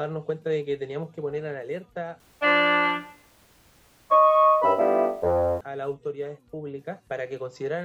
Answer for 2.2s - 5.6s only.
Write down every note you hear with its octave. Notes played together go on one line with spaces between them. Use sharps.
F3 D4
D#5 C#6
G2 D#3 C#4 E5 B5
G3 A3 B3 D4 E4 F4
F2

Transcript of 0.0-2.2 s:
darnos cuenta de que teníamos que poner en alerta